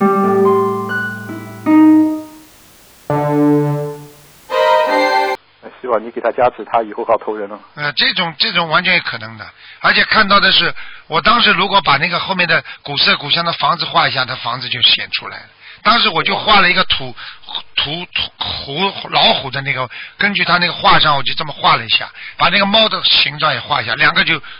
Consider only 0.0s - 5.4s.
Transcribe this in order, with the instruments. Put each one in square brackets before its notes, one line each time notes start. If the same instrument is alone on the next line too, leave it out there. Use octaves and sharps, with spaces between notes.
[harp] G3
A2
C6
F#6
E4
D#4
[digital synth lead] D3
[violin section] A#4 C5 D#5 B5
D4 G4 C5 G5 C7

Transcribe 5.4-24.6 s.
希望你给他加持，他以后好投人了。呃，这种这种完全有可能的，而且看到的是，我当时如果把那个后面的古色古香的房子画一下，他房子就显出来了。当时我就画了一个土土土虎老虎的那个，根据他那个画上，我就这么画了一下，把那个猫的形状也画一下，两个就